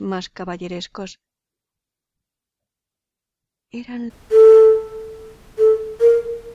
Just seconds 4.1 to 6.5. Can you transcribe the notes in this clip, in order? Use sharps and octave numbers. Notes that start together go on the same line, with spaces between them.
A4
A4
A#4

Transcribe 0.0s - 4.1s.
más caballerescos. Eran